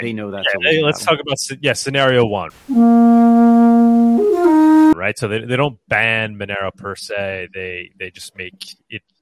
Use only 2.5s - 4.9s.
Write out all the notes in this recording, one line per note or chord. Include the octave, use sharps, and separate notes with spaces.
C#4
A#3
G#4
F4
D#4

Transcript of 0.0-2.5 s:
They know that. Yeah, let's talk about yeah scenario one.